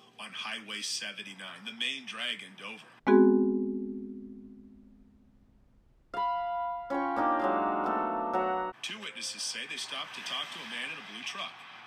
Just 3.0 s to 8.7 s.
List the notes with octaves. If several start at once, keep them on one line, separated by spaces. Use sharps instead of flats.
G#3 B3 C4 F#4 G#4
F5 B5
C#4 F4 G5 C#6
A#3 D4 D#4 G4
F#3 G#3 F5
A3 B3
F#3 F#5 A#5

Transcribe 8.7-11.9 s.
Two witnesses say they stopped to talk to a man in a blue truck.